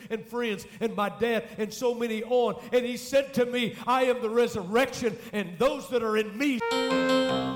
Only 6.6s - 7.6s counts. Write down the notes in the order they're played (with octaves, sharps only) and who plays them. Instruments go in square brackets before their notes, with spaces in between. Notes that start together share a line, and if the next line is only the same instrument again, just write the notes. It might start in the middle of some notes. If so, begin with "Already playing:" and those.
Already playing: [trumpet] A#4
[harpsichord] C4
[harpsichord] F2 [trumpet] C5
[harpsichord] C4
C2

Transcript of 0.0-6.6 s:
and friends and my dad and so many on. And he said to me, I am the resurrection and those that are in me